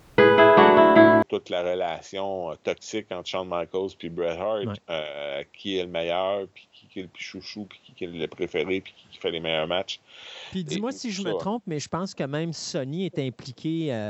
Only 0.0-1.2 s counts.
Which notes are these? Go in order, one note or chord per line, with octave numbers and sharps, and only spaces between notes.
A2 G#4 B4
E4 G#4
F#3 A3 D4 F#4
E4
A2 E4